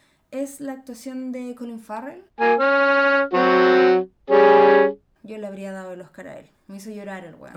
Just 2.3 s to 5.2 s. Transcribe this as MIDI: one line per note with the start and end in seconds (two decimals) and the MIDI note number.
2.40 2.54 58
2.40 2.54 70
2.40 2.54 80
2.60 3.21 61
2.60 3.21 89
3.34 3.96 54
3.34 3.96 60
3.34 3.96 66
4.30 4.86 55
4.30 4.86 61
4.30 4.86 68